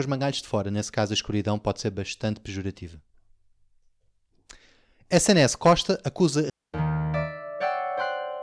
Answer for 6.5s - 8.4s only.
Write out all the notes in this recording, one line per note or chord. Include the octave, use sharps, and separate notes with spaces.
D#2 D#3
D5 E5 D6
C#5 D5 F#5 G5 E6 C7
C5 G5 C6 F#6 C7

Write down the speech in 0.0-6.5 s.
os mangalhos de fora. Nesse caso, a escuridão pode ser bastante pejorativa. SNS Costa acusa